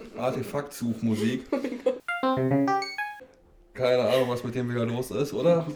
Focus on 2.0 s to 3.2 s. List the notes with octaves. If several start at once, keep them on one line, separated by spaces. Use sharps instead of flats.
F5
C4
C3
C#3
G4
C#7
G#5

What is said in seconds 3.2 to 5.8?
Keine Ahnung, was mit dem wieder los ist, oder?